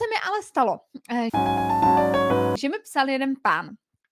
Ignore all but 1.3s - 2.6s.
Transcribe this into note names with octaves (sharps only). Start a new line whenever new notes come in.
G#2 F#3 C#4 G#5
G#5
G#5
A5
G#2 F#3 C#4 A5
D5
C#5
G#2 F#3 C#4 B4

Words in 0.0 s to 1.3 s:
mi ale stalo, eh,